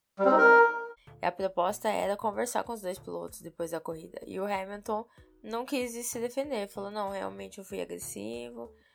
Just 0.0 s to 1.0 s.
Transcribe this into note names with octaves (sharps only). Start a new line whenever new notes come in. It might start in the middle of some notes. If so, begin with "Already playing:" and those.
G3
C4
D#4
A#4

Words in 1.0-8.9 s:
E a proposta era conversar com os dois pilotos depois da corrida. E o Hamilton não quis se defender, falou: não, realmente eu fui agressivo,